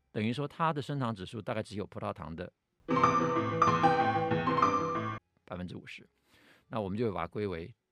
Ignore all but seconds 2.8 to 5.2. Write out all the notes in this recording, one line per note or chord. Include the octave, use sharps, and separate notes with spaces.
C3 E3
C6
E2 D6
C3 E3
A2
E3
D6
E2 C6
C3 E3 G5
A2
E3
E2
C3 E3 C6
C6
G2 D6
E3
A2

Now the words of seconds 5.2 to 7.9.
百分之五十。那我们就会把它归为